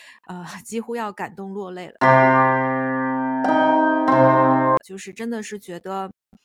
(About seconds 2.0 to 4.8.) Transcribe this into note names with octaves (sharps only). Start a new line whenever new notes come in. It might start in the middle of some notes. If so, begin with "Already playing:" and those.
C3 G4
D#4 G5
C3 C4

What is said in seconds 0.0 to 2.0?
呃，几乎要感动落泪了。